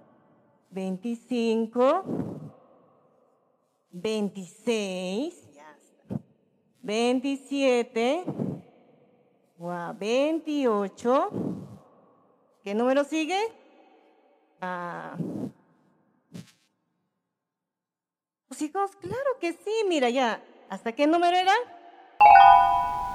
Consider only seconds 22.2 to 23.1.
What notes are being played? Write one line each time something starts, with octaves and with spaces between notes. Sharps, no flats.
F5 G5 G#5 B5 F#6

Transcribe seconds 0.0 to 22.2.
25, 26, ya está. 27, 28. ¿Qué número sigue? Ah. Los hijos, claro que sí, mira ya. ¿Hasta qué número era?